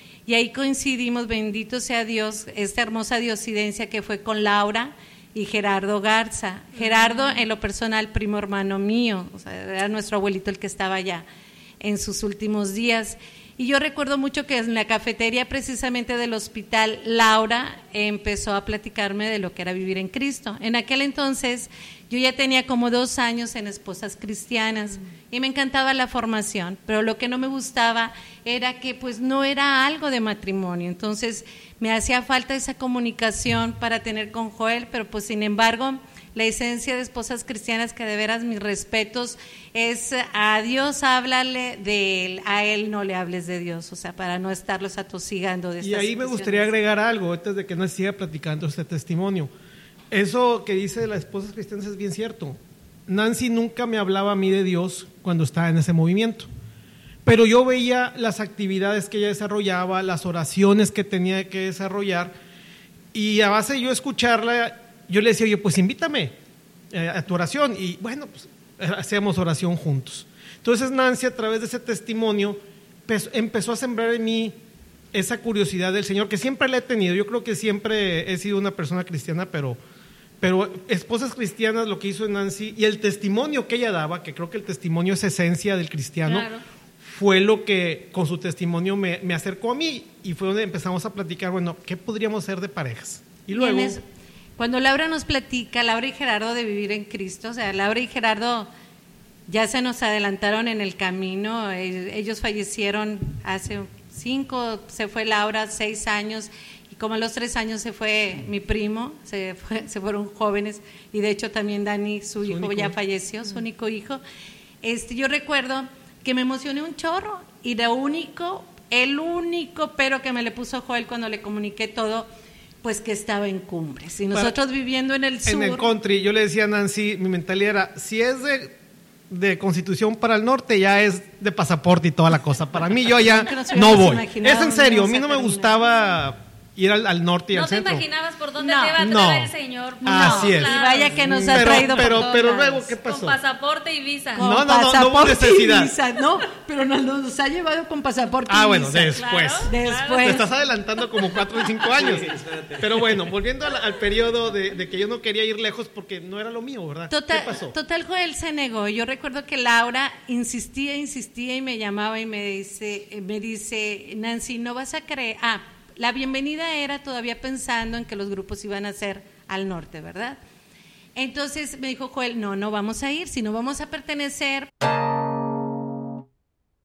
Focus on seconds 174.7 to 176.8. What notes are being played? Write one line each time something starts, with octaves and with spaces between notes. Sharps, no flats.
C#3 A#3 D#5 A5